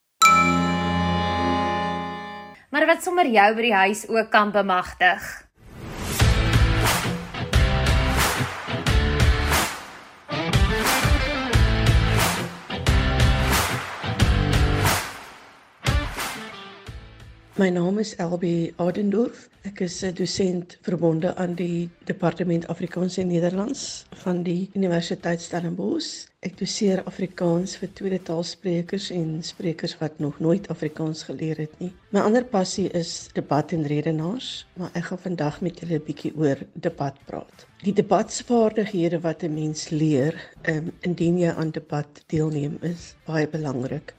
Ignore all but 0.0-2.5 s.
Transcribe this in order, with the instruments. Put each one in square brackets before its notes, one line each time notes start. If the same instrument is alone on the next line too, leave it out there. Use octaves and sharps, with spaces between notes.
[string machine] F2 [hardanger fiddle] G#3 D5 [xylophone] E6 D7